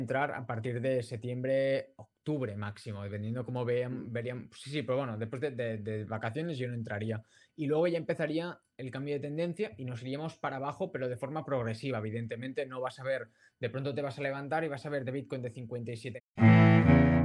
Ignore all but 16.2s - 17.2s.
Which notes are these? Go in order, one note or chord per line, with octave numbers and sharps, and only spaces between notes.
A2 E3
E2 C#3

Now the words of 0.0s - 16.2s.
entrar a partir de septiembre, octubre máximo, dependiendo cómo vean, verían. Sí, sí, pero bueno, después de, vacaciones yo no entraría. Y luego ya empezaría el cambio de tendencia y nos iríamos para abajo, pero de forma progresiva. Evidentemente, no vas a ver, de pronto te vas a levantar y vas a ver de Bitcoin de 57